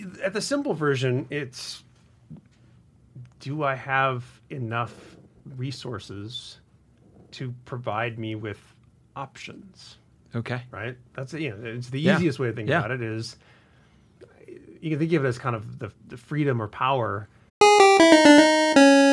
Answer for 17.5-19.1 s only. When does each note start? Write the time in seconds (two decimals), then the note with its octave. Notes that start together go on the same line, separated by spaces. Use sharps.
17.61 G#4
17.80 G4
18.00 E4
18.12 D#4
18.25 D4
18.38 D#4
18.76 C#4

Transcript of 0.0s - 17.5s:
at the simple version, it's do I have enough resources to provide me with options? Okay. right? That's you know, it's the Yeah. easiest way to think Yeah. about it is you can think of it as kind of the, the freedom or power